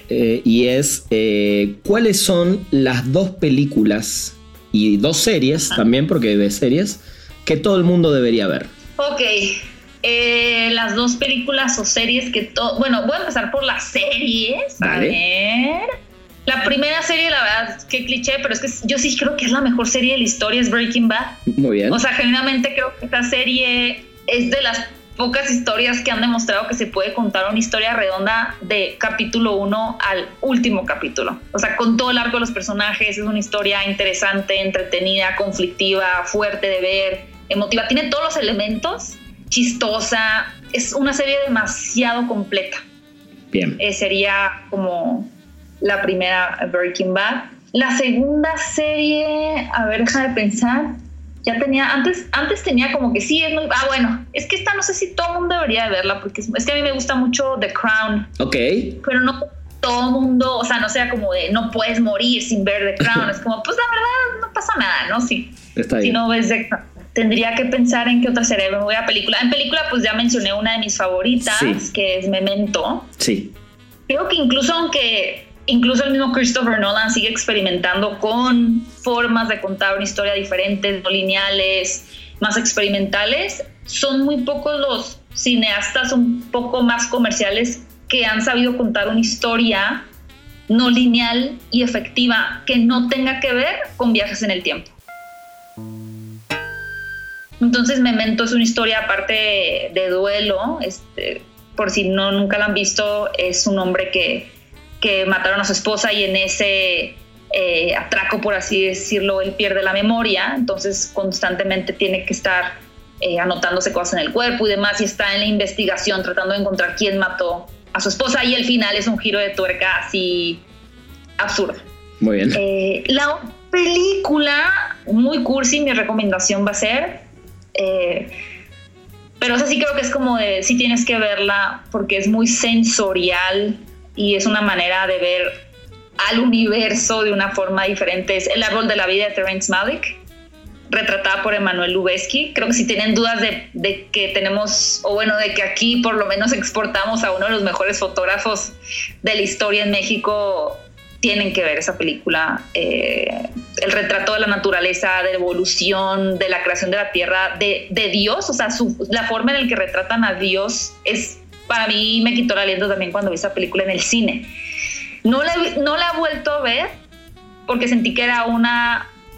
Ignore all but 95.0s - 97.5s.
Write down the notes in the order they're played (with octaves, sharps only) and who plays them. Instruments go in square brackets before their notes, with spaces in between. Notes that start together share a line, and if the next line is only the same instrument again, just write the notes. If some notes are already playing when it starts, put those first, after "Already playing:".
[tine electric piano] F5
A2
[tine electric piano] G1 [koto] G#4 A#4 E5 [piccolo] G6